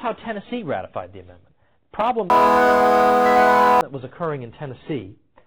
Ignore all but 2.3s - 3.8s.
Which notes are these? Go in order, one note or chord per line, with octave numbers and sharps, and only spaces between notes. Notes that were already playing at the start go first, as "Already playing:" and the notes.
Already playing: G#3 B3 E4
F#5
E5
F#5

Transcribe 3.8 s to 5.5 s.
that was occurring in Tennessee